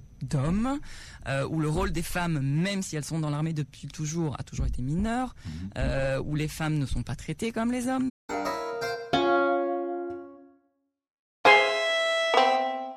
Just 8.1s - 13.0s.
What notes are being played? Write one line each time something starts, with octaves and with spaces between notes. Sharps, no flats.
G2 A#4 F5 F#5
E4 C#5 D#5
C5 F5 G5
C#4 F4 F5
G#4 C5 E5 F5 G#5 C6
B3 C4